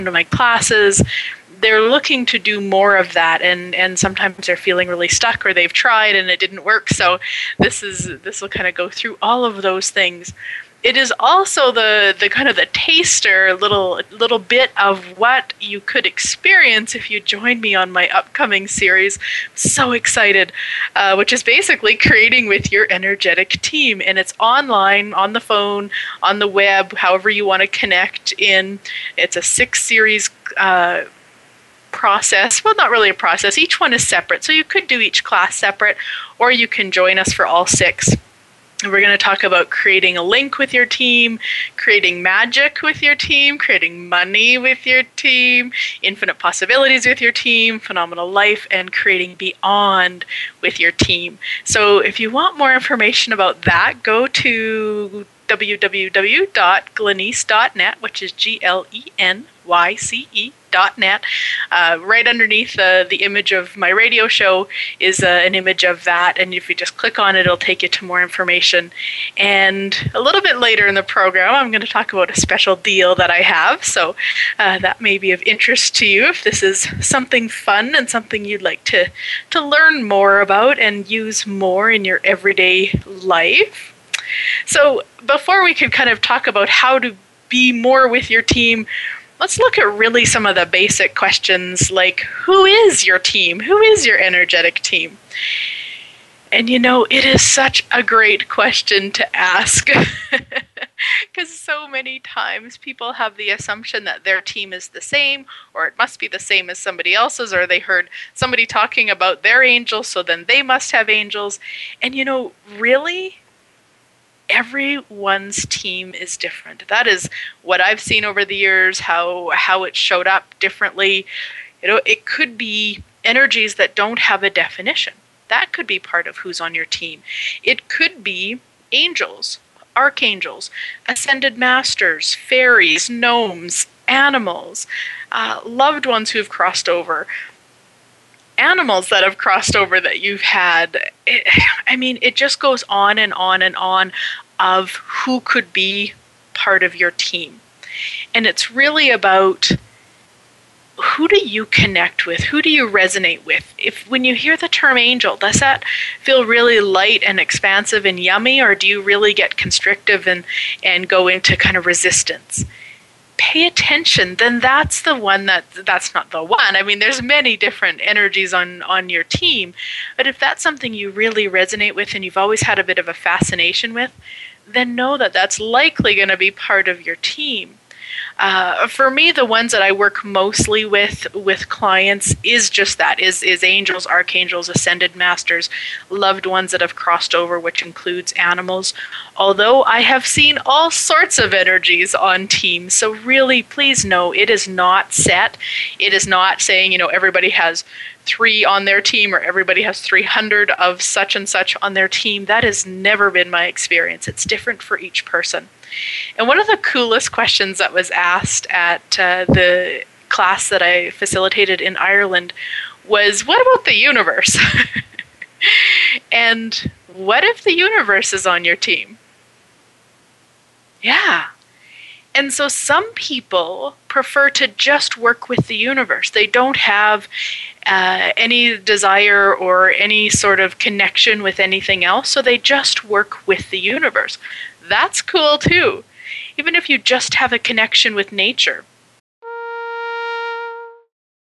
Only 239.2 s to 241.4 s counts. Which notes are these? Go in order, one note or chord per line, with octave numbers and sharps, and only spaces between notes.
A#4